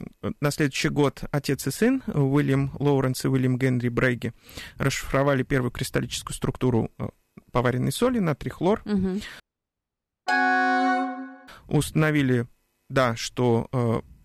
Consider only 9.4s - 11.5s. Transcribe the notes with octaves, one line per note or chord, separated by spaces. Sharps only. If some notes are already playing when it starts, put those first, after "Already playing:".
C4 F#4 F#5 G#5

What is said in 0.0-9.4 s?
На следующий год отец и сын, Уильям Лоуренс и Уильям Генри Брейги, расшифровали первую кристаллическую структуру э, поваренной соли, натрий хлор, Мгм.